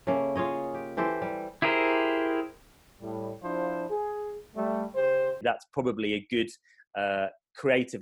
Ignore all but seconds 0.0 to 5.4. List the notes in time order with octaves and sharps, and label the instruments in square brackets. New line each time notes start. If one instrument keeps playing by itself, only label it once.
[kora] C#3 A3 A#3
F4 G#4 C#5 D#5
G4
E3 G4 A4 C5
G3
[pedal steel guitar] E4 G4 G#4 A#4 C5
[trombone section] A2 G3
F3 D4 E4 F4 C5
G#4
G3 A3
C#3 G4 C5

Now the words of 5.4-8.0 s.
that's probably a good uh, creative